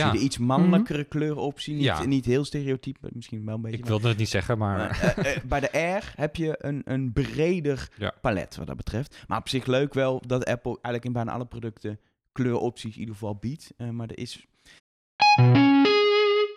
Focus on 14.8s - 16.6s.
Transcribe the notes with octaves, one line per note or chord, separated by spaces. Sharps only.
G#5
B2
C#4
G#4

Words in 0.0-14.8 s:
Ja. De iets mannelijkere kleurenoptie. Niet, Ja. niet heel stereotyp, misschien wel een beetje. ik wilde het niet zeggen, maar... maar, eh, eh, bij de R heb je een, een breder Ja. palet wat dat betreft. Maar op zich leuk wel dat Apple eigenlijk in bijna alle producten kleuropties in ieder geval biedt. Eh, maar er is